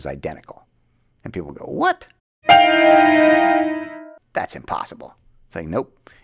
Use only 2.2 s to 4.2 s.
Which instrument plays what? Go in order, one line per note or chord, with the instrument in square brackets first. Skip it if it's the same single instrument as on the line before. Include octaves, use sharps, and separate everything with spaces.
[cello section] D#4 E4 D#5 [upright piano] F5 G5 F7